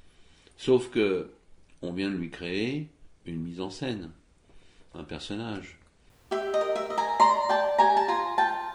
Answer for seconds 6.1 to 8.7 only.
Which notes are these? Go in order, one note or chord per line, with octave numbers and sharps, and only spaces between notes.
G4 E5
D#5
A#4
E5
D#5
G#5 A#5
D5 A#5 C6
D5 G5 A5
G4 G#5 A#5
A5
F4 G#5 A#5
F4 G5 A5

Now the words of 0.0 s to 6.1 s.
Sauf que on vient de lui créer une mise en scène, un personnage,